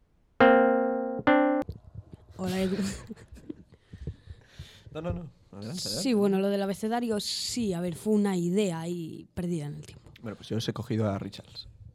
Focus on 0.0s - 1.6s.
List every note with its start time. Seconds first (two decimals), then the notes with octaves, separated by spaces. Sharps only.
0.40 A#3 C4
1.27 C4 D4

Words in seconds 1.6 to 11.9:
Hola, Edu. No, no, no. Adelante, adelante. Sí, bueno, lo del abecedario, sí, a ver, fue una idea ahí perdida en el tiempo. Bueno, pues yo os he cogido a Ray Charles.